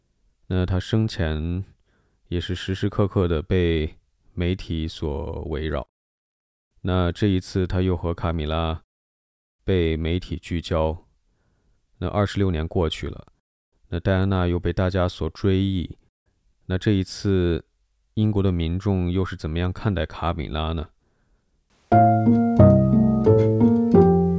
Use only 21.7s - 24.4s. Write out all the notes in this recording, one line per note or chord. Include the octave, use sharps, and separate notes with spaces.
A2 F5
A#3
C2 D#5
A3
A2 A4
A#3
F2 G4